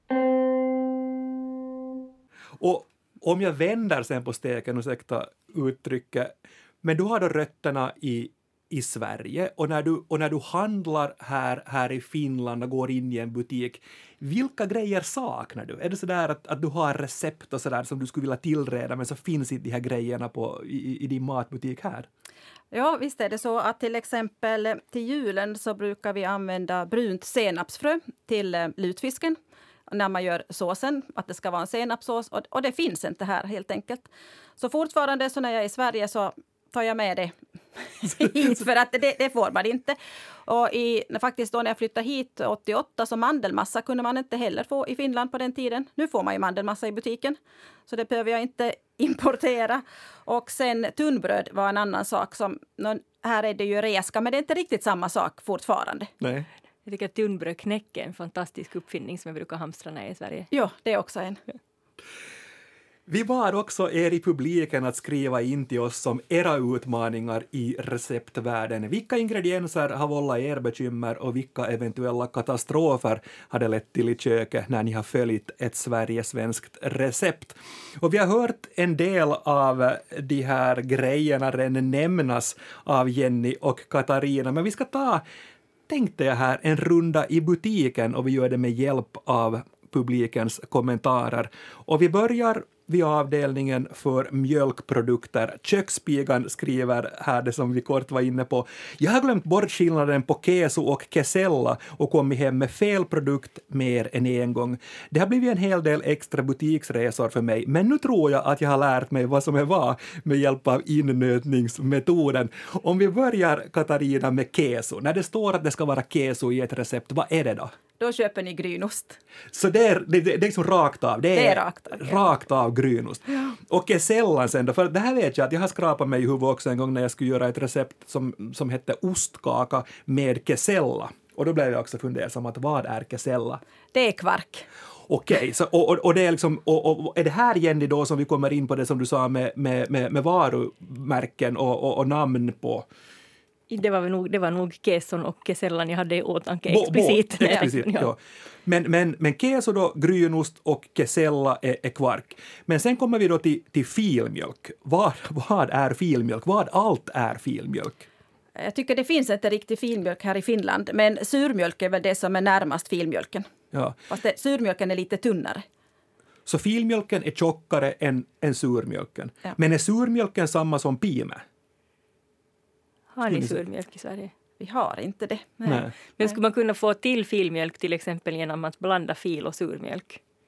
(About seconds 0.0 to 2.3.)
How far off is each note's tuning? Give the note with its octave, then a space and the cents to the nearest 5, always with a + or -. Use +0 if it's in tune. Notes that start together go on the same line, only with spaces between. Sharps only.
C4 -15